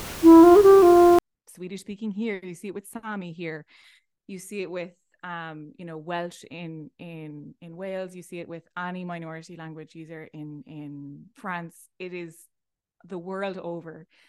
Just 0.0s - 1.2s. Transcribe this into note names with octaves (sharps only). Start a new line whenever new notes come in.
E4
F4
G#4
G4
F4